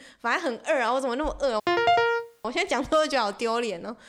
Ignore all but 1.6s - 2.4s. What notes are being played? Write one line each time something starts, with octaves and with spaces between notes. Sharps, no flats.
F4
A#4
F5
A#4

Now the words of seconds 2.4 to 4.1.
我现在讲都会觉得好丢脸哦。